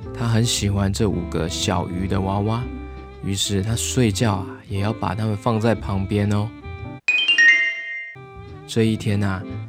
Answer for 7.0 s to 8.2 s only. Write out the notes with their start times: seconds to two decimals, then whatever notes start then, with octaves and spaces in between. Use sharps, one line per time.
7.08 D#7
7.18 G7
7.28 F7
7.38 A#6
7.48 C7